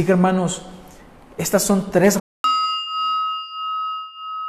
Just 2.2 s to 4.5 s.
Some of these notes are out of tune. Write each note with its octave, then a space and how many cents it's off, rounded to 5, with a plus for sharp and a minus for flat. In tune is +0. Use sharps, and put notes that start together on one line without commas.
D#6 +45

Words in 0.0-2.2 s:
que hermanos, estas son tres